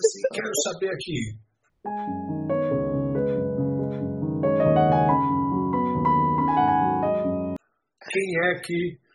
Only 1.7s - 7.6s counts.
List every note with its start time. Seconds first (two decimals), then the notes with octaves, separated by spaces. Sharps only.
1.84 G#3 G#5
2.07 F#2
2.28 D#3
2.49 B3 C#5
2.71 C#2
2.93 C#3
3.15 G#3 B4
3.35 F#2
3.58 C#3
3.79 G#3
4.00 F#2
4.22 D#3
4.43 G#3 C#5
4.60 D#2 D#5
4.76 F#5
4.87 C#3 G#5
5.08 C#4 B5
5.30 F#2
5.52 F#3
5.73 B3 B5
5.95 D#2
6.05 B5
6.17 D#3
6.38 C#4 B5
6.48 G#5
6.57 G#2 F#5
6.68 G#5
6.81 F#3
7.03 G#3 D#5
7.24 F#2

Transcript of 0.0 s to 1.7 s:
Assim, quero saber aqui,